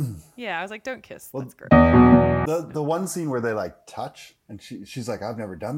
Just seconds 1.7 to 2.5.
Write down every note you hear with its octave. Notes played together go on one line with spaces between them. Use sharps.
E2 D#5
B2 F#3
E2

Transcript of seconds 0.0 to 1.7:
Yeah, I was like, don't kiss. Well, That's gross.